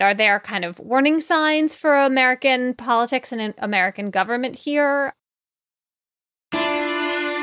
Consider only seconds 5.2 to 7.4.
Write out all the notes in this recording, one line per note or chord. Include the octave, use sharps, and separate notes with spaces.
D4 E4 F4